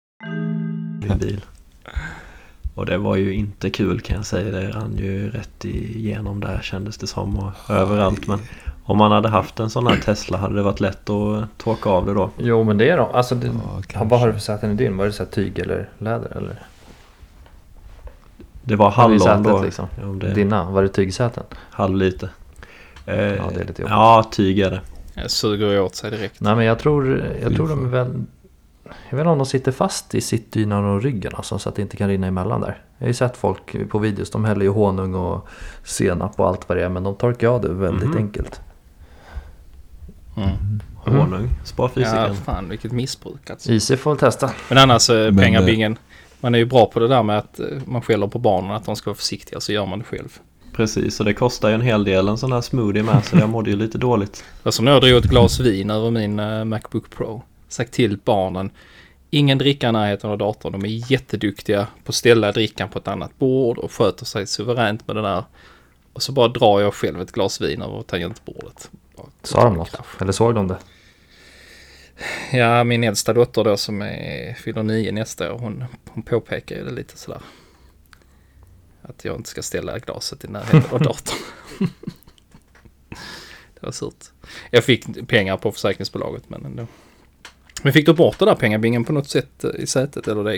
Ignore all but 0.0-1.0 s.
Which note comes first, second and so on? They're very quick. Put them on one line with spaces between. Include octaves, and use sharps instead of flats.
A3 E3 G4 D#4 G#4